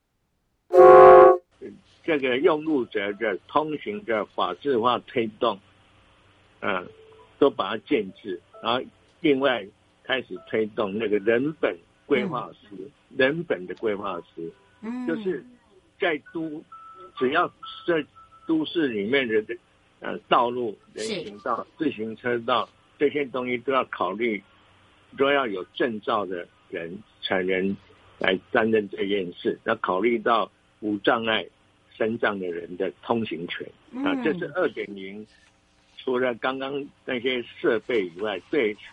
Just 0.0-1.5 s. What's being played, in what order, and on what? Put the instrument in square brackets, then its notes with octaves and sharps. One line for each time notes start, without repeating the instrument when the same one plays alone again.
[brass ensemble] F4 G#4 C5 [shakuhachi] F#4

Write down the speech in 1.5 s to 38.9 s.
这个用路者的通行的法制化推动，嗯、呃，都把它建制，然后另外开始推动那个人本规划师，嗯、人本的规划师，嗯，就是在都只要这。都市里面的呃道路、人行道、自行车道这些东西都要考虑，都要有证照的人才能来担任这件事。要考虑到无障碍、身障的人的通行权啊，这是二点零。除了刚刚那些设备以外，对